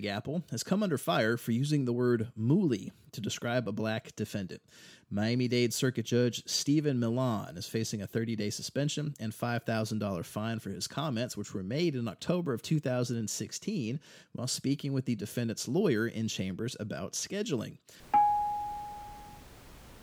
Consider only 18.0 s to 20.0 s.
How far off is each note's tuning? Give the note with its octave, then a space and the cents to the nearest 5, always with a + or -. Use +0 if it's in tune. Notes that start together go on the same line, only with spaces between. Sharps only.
G#5 +0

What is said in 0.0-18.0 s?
Apple has come under fire for using the word mooly to describe a black defendant. Miami-Dade Circuit Judge Stephen Millan is facing a 30-day suspension and $5,000 fine for his comments, which were made in October of 2016 while speaking with the defendant's lawyer in chambers about scheduling.